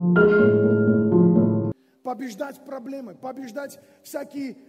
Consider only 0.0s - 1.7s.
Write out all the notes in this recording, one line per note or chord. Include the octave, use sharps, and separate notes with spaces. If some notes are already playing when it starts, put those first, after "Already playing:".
Already playing: F3
G#3 F6
A2
A2
A2
F3
A2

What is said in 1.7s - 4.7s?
побеждать проблемы, побеждать всякие